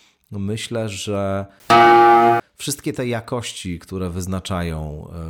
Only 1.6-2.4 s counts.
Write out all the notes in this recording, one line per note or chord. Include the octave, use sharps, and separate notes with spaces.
A#2